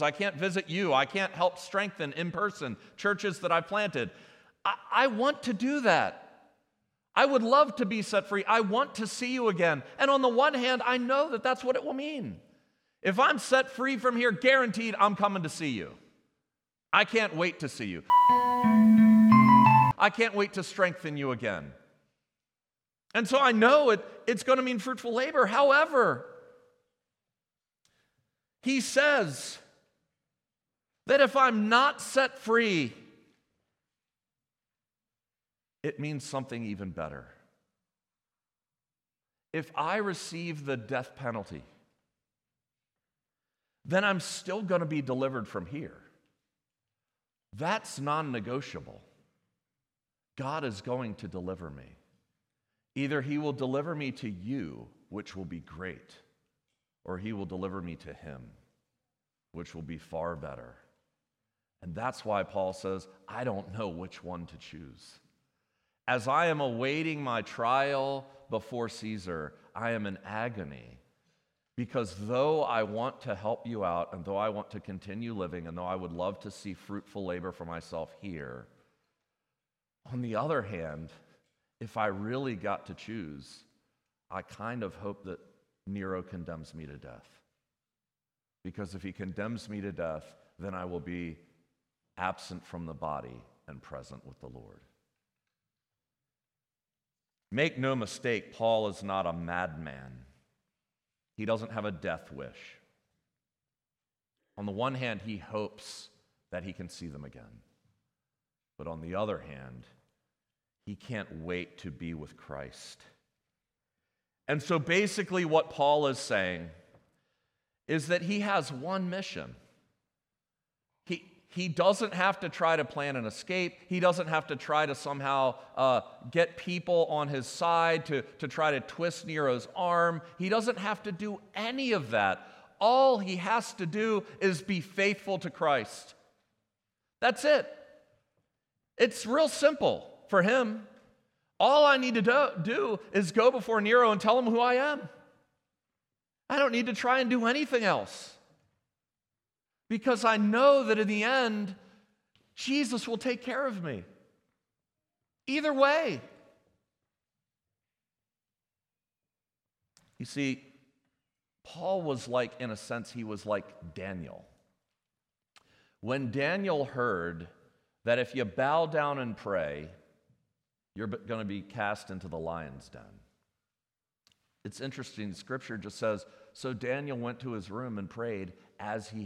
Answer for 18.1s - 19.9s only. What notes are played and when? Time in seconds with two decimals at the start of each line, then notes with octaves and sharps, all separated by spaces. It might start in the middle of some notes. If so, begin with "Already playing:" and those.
Already playing: B5
18.29 B3
18.64 A3
18.98 A3
19.31 C3 C6
19.49 B5
19.66 C3 A5